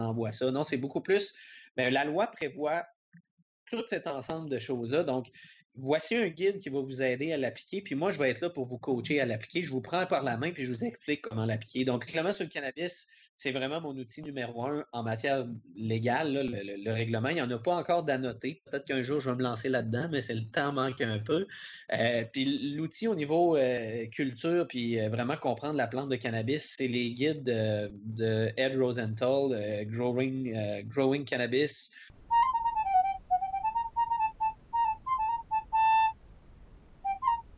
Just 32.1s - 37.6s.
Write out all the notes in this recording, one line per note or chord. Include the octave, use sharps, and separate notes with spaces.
A#5
C6
A#5
A#5
A5
G5
F#5
G5
F#5
G5
G5
A5
A#5
A#5
A#5
A5
A5
A#5
A5
C6
A5
A#5
A5
A5
G5
C6
A#5